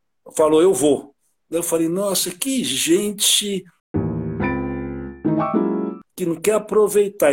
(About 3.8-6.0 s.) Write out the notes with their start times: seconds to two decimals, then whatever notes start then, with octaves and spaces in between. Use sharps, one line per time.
3.94 A1 D#2
4.40 C#2 C4 B5 A6 D7
5.24 D#3 E3 A3 D#4
5.37 D#5 E5 G5 C#6 D6 E6
5.53 F#3 G#3 A#3 C#4 E4 F4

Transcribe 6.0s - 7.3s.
que não quer aproveitar.